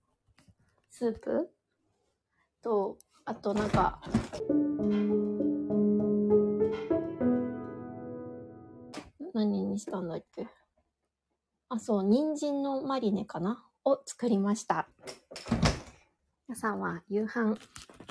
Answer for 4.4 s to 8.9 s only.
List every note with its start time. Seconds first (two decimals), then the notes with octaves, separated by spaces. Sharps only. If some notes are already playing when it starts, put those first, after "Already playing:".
Already playing: A4
4.49 D4
4.79 G#3
5.10 G#4
5.40 D4
5.70 G#3
6.00 G#3
6.30 G#4
6.60 A4
6.90 E4
7.20 B3